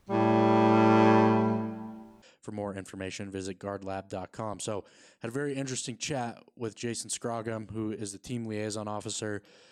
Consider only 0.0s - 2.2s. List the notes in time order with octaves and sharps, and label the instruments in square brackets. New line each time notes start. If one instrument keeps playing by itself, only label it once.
[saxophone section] A2 G3